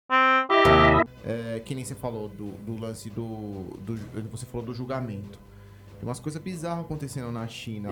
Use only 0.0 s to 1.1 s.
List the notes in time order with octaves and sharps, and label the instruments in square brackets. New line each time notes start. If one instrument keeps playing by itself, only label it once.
[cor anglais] C4
[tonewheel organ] E4 D#5 E5 [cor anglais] G4
[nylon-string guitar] D#2 C3